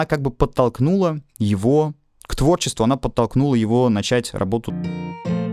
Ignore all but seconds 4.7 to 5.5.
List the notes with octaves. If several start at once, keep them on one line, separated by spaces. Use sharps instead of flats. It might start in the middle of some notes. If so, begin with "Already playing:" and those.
Already playing: F2 D3 F3
A#4
A#2 F3 A3 C5